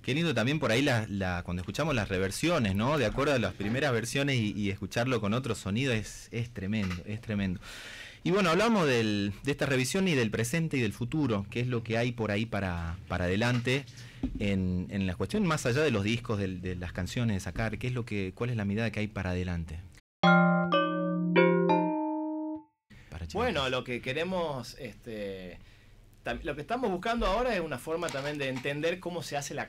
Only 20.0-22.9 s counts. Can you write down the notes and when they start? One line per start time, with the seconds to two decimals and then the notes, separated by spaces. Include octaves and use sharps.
20.23 F3 D5 D#5 G5 C6 F6
20.72 D#4 C#5 D6
21.36 F4 G4 C5
21.69 D#4 A5